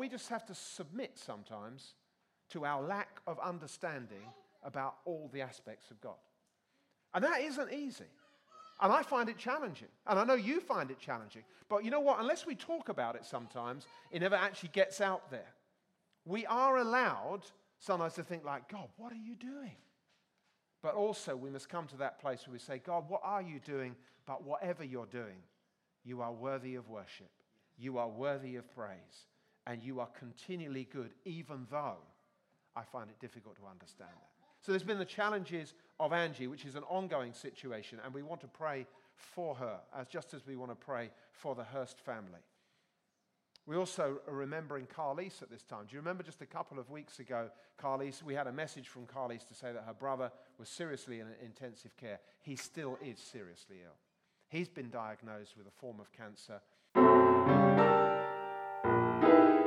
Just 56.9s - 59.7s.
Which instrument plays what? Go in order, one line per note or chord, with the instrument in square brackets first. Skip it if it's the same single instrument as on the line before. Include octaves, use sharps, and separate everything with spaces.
[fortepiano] F#2 B2 A3 C4 F#4
C#3 G3
G4 A#4 D5 A5 A#5 E6
A#1
D#4 E4 G4 G#4 A#4 B4